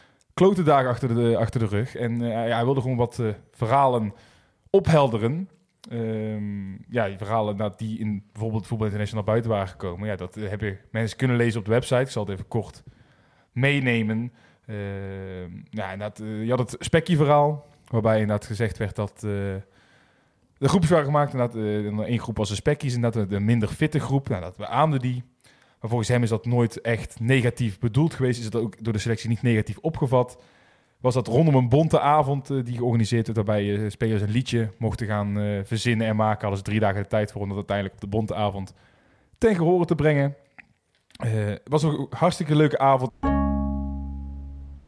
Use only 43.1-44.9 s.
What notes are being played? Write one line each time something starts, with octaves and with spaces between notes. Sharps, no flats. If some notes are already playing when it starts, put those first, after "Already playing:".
C#2 G#3 C#4 C#5 D#5